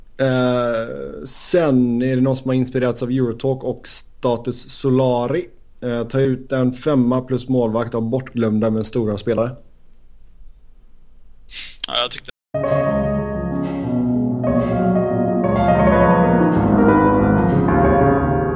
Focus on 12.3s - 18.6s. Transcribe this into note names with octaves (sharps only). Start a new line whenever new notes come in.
C#3 D#5
C#5
C#3 D#5
C#2
C#2
C#2
F3
C#4
C#4
B2
B2
G#3
B2
D#5
A#1 C#5
F#3
F5
F#3
F#3 D#5
A#2
A#2
C#2 C#5
F5
F3
D#5
C#2 C#5
C#5
F3 B4
F3
A#3
D#3
G#1
G#2
A#4
D#3 B4
G#1
G#1
F3
C#3
D#2
D#2 C#5
C#3
D#2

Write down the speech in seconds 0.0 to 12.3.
Eh, sen är det någon som har inspirerats av Eurotalk och Status Solari. Eh, ta ut en femma plus målvakt av bortglömda men stora spelare. Ja, jag tyckte